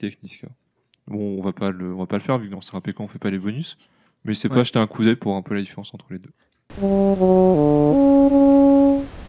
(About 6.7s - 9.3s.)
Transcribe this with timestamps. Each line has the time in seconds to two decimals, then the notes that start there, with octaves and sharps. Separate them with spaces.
6.79 G3
7.17 F#3
7.55 D3
7.93 C#4
8.31 C#4